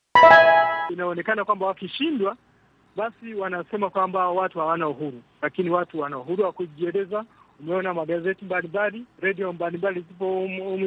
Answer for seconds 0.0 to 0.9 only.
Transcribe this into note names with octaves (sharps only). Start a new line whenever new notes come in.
B5
E5
G#5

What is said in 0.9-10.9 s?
inaonekana kwamba wakishindwa basi wanasema kwamba watu hawana uhuru, lakini watu wana uhuru wa kujieleza. Umeona magazeti mbalimbali, redio mbalimbali zipo humu